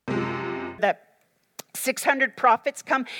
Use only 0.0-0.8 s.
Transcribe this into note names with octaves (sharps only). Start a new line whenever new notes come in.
F#2 C3 F3 G#3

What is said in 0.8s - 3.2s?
the 600 prophets come.